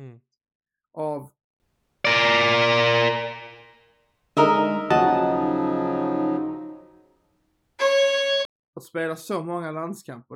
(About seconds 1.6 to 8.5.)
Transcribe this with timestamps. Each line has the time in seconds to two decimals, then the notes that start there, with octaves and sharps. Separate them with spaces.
2.05 A#4 D5
4.37 D3 G#3 D#4 A#4 D#5 E5
4.90 D#2 C#3 F3 F#3 F#4 D#5 F#5 A5
5.06 D#4
7.79 C#5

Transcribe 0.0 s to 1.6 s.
Mm. av